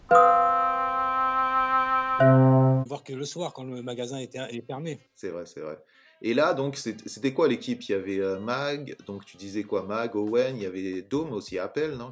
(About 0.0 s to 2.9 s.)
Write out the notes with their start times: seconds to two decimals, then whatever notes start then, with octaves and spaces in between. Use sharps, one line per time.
0.11 C4 B4 F5 D#6
2.20 C3 C5 E5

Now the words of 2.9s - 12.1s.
voir que le soir quand le magasin est, est fermé. C'est vrai, c'est vrai. Et là, donc, c'était quoi l'équipe? Il y avait euh, Mag, donc tu disais quoi? Mag, Owen, il y avait Dome aussi, Appel, non?